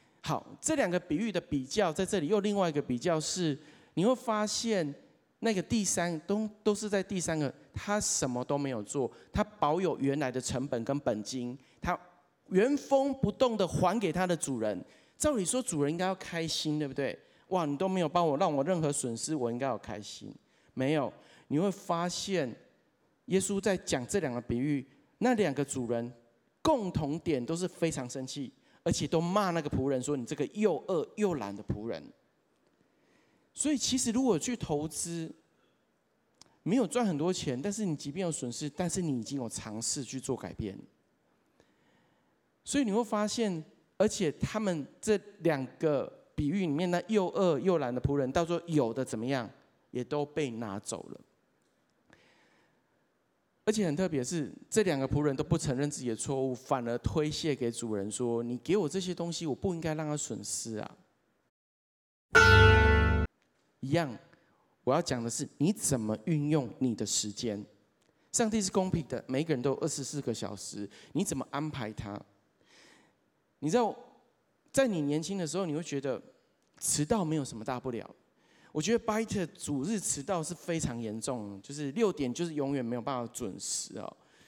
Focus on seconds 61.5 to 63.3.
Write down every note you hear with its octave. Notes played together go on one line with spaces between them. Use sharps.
G1 D2 G2 A3 A4 F6 F#6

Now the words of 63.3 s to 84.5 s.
一样，我要讲的是，你怎么运用你的时间？上帝是公平的，每个人都有二十四个小时，你怎么安排他？你知道，在你年轻的时候，你会觉得迟到没有什么大不了。我觉得拜特主日迟到是非常严重，就是六点就是永远没有办法准时哦。